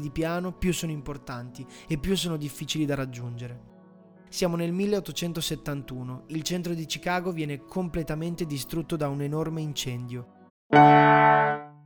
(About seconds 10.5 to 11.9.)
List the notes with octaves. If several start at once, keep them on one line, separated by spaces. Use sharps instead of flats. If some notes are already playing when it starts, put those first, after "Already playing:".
D3 A3 F#5